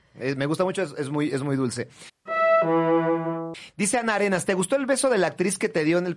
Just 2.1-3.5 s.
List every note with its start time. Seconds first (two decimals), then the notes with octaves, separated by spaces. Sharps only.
2.32 E5
2.68 E3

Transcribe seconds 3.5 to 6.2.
Dice Ana Arenas, ¿te gustó el beso de la actriz que te dio en el